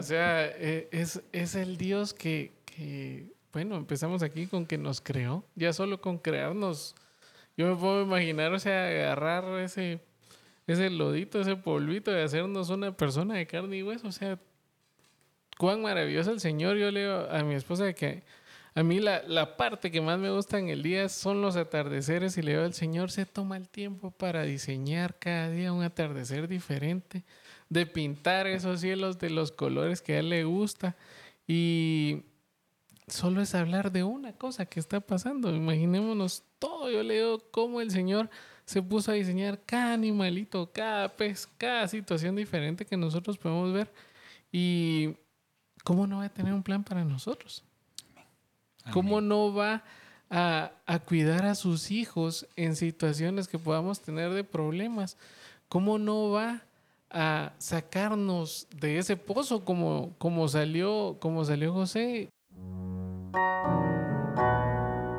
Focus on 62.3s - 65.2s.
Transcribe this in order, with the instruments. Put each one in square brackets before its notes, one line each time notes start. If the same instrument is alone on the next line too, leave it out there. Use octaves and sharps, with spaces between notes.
[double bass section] F#2
[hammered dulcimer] F#3 A#5
[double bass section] F2 B2 D#3 [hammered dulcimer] D4
[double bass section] C#3 E3 A3
[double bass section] A#1 D#2 [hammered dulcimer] B2 F#4 B4